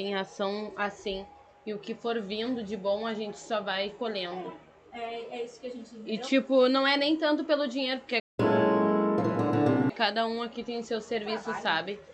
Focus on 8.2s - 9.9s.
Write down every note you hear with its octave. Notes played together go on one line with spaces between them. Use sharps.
F#3 G#3 A#3 C#4 E4 A4
F3
E3
D3
D3
C3